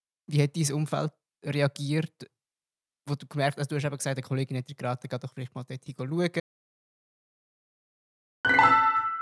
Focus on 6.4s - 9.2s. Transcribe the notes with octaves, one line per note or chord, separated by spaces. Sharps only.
A5 E6 F#6 B6 C7